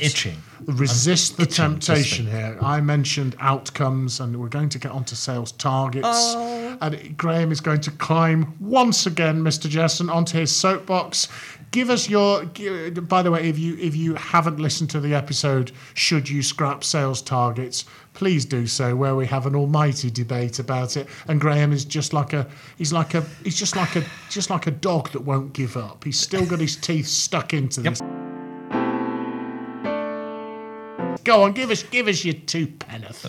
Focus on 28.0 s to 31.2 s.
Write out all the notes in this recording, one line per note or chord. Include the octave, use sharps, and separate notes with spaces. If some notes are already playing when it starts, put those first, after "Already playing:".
Already playing: D3 F3 A3 C4 F4
B2 A3 C4 E4 G4
A3 D4 A4 D5
C3 F3 B3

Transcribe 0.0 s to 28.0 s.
I'm itching. Resist the itching temptation here. I mentioned outcomes, and we're going to get onto sales targets. Oh. And Graham is going to climb once again, Mr. Jesson, onto his soapbox. Give us your. By the way, if you if you haven't listened to the episode, should you scrap sales targets? Please do so, where we have an almighty debate about it. And Graham is just like a he's like a he's just like a just like a dog that won't give up. He's still got his teeth stuck into this.